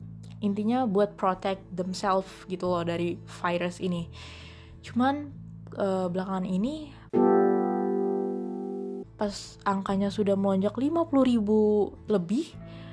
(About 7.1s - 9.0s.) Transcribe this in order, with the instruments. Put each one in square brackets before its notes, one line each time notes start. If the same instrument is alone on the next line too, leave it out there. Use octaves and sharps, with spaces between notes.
[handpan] G3 B3 F4 G4 A4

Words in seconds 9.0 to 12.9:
pas angkanya sudah melonjak 50 ribu lebih